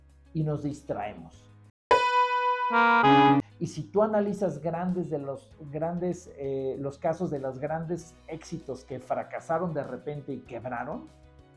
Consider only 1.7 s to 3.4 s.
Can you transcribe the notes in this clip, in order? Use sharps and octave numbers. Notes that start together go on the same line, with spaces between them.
B4
A#3
C#3 D4 G#4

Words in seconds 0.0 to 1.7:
y nos distraemos.